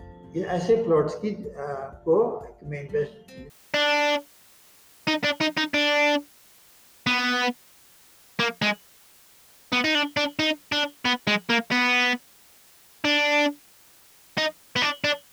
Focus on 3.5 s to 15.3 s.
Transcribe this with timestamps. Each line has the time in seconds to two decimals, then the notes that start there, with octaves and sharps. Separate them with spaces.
3.74 D4
5.07 D#4
5.24 D4
5.41 D#4
5.57 D#4
5.74 D4
7.07 B3
8.39 A#3
8.62 G#3
9.72 B3
9.84 D#4
9.95 D4
10.17 D4
10.39 D#4
10.72 D4
11.05 B3
11.27 G#3
11.49 A#3
11.71 B3
13.05 D4
14.38 D#4
14.76 B3
14.82 D4
15.04 D4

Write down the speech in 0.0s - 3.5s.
ये ऐसे प्लॉट्स की आ, को में इन्वेस्ट